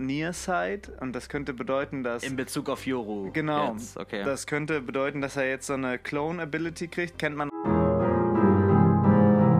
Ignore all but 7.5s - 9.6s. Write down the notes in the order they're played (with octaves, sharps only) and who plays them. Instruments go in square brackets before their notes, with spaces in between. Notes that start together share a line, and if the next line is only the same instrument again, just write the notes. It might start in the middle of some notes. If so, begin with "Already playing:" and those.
Already playing: [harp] E4 G#4
[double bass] E2 [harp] A#2 G#3 C#4
[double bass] F2 [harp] G3 A#3 F4 G#4
[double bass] G2 [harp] A#3 E4 G#4 C5
[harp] C3 E3 G#3 C4
[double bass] G#2 [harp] E3 G3 A#3
[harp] C3 E3 A#3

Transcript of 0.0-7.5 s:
Nearsight und das könnte bedeuten, dass. In Bezug auf Yoru. Genau. Okay. Das könnte bedeuten, dass er jetzt so eine Clone-Ability kriegt. Kennt man